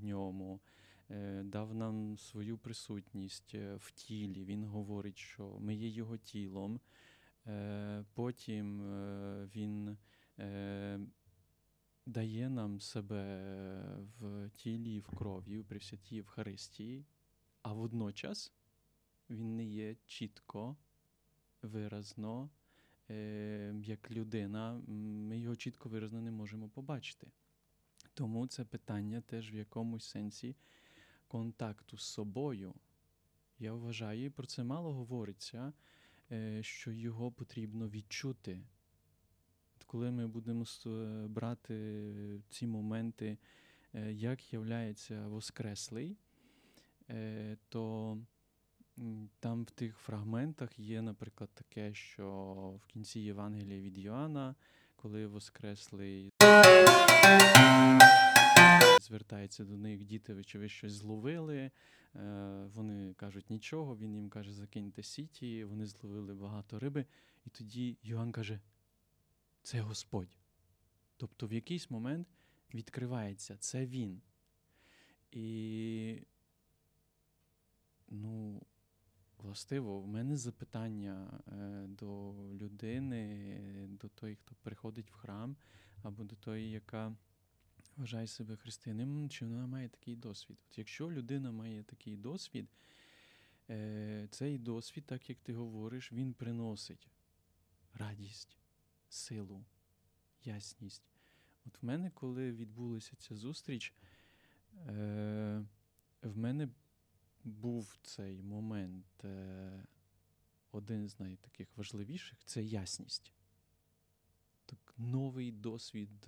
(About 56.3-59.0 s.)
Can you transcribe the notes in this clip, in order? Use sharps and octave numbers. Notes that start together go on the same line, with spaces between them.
G#3
F#3
F4
E4
G3
A#5
C3
G5
G#5
F3
B4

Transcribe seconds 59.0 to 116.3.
звертається до них, діти, чи ви щось зловили, е, вони кажуть нічого, він їм каже, закиньте сіті, вони зловили багато риби. І тоді Йоанн каже: це Господь. Тобто в якийсь момент відкривається це він. І ну, Властиво, в мене запитання е, до людини, до тої, хто приходить в храм, або до тої, яка вважає себе християнином, чи вона має такий досвід. От Якщо людина має такий досвід, е, цей досвід, так як ти говориш, він приносить радість, силу, ясність. От в мене, коли відбулася ця зустріч, е, в мене був цей момент е, один з найтаких важливіших це ясність. Так, Новий досвід,